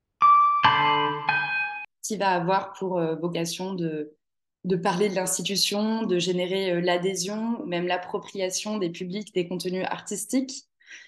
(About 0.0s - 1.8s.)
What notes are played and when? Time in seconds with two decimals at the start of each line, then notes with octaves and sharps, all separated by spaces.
0.22 D6
0.64 D3 A5 B5 C6 G6
1.29 G#5 G6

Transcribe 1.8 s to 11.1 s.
qui va avoir pour vocation de parler de l'institution, de générer euh, l'adhésion, même l'appropriation des publics des contenus artistiques.